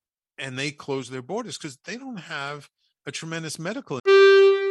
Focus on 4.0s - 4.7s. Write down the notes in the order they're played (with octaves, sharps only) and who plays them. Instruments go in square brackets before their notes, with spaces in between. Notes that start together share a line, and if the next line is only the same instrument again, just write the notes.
[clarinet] G4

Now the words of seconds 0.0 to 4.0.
and they close their borders because they don't have a tremendous medical